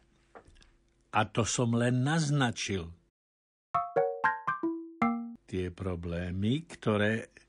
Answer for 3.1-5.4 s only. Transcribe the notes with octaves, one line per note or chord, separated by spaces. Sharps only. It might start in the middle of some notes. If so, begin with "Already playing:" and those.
F5 C#6 D#6 E6
A#4 C#5 F#5
A5 C6 F6 G6 G#6 A#6
C6 D6 G6
E4
A#3 G5 D6 E6 C7